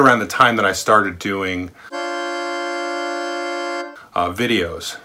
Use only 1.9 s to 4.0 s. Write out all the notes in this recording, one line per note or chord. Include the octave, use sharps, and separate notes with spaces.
D4 F4 C#5 C6 G6